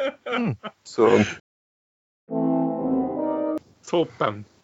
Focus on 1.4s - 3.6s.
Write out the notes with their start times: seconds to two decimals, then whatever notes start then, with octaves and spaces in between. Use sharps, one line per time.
2.30 E3 A3 C4
2.78 D#2 C3 D#3 F#3 B3 C4
3.18 D#4 A#4 D5